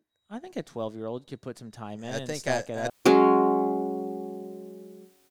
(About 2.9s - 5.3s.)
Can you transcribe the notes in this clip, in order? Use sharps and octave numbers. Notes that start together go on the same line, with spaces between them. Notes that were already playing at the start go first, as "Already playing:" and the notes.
F#3 G#3 C#4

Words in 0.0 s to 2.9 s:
I think a twelve-year-old could put some time in I and think stack I, it